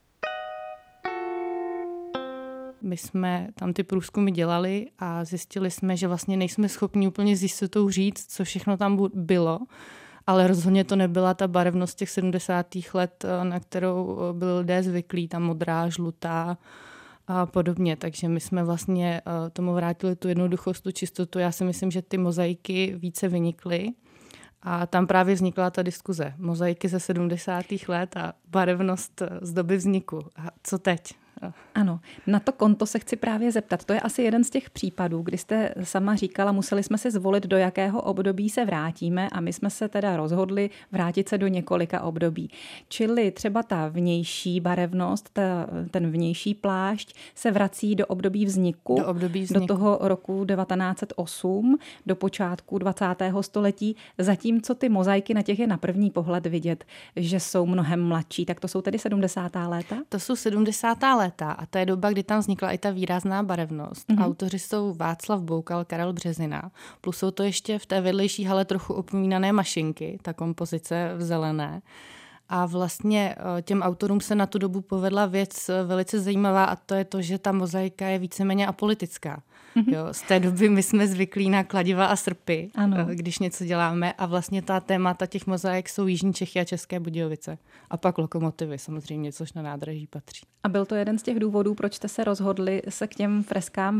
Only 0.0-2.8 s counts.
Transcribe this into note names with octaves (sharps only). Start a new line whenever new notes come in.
D#5 F#5
F4 F#4 A4
C4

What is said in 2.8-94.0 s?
My jsme tam ty průzkumy dělali a zjistili jsme, že vlastně nejsme schopni úplně s jistotou říct, co všechno tam bylo, ale rozhodně to nebyla ta barevnost těch 70. let, eh, na kterou byli lidé zvyklí, ta modrá, žlutá a podobně. Takže my jsme vlastně tomu vrátili tu jednoduchost, tu čistotu. Já si myslím, že ty mozaiky více vynikly. A tam právě vznikla ta diskuze. Mozaiky ze 70. let a barevnost z doby vzniku. A co teď? Ano, na to konto se chci právě zeptat. To je asi jeden z těch případů, kdy jste sama říkala, museli jsme si zvolit, do jakého období se vrátíme a my jsme se teda rozhodli vrátit se do několika období. Čili třeba ta vnější barevnost, ta, ten vnější plášť se vrací do období vzniku, do, období vzniku. do toho roku 1908, do počátku 20. století, zatímco ty mozaiky na těch je na první pohled vidět, že jsou mnohem mladší. Tak to jsou tedy 70. léta? To jsou 70. léta a to je doba, kdy tam vznikla i ta výrazná barevnost. Mm-hmm. Autoři jsou Václav Boukal, Karel Březina, plus jsou to ještě v té vedlejší hale trochu opomínané mašinky, ta kompozice v zelené. A vlastně eh, těm autorům se na tu dobu povedla věc eh, velice zajímavá a to je to, že ta mozaika je víceméně apolitická. Mm-hmm. Jo, z té doby my jsme zvyklí na kladiva a srpy, ano. Eh, když něco děláme a vlastně ta témata těch mozaik jsou Jižní Čechy a České Budějovice. A pak lokomotivy samozřejmě, což na nádraží patří. A byl to jeden z těch důvodů, proč jste se rozhodli se k těm freskám